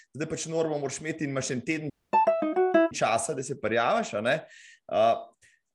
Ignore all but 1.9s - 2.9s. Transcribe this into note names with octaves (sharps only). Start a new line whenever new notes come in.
A5
E5
D#4
F#4
E4